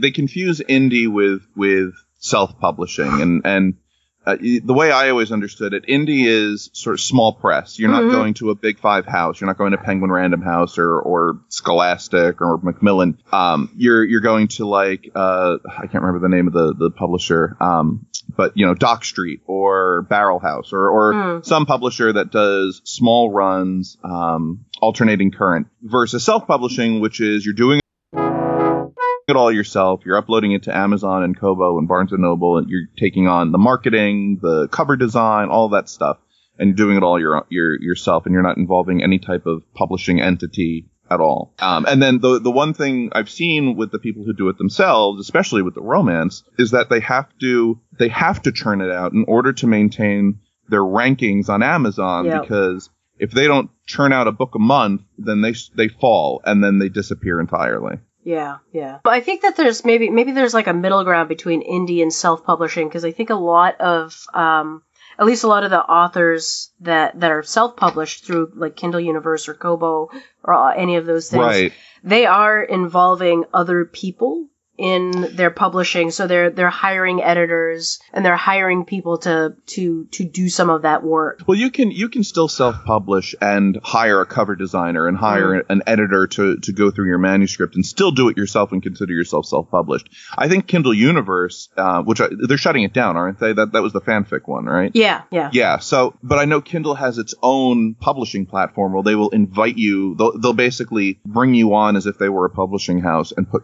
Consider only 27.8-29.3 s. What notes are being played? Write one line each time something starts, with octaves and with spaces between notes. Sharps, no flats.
E2 C#3 E3 B3 E4 G#4
E4 G#4
B4